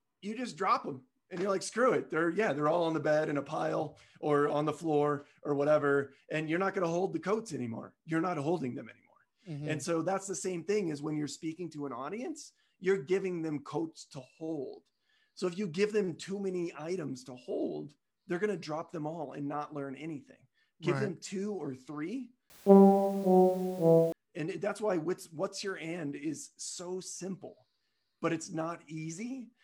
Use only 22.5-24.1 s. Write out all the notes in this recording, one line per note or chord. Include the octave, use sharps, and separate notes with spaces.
G3
F#3
E3